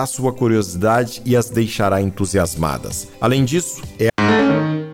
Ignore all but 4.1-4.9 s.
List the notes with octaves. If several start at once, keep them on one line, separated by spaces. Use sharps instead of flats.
G#2
A3
C#4
D#3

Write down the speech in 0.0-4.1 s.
sua curiosidade e as deixará entusiasmadas. Além disso, é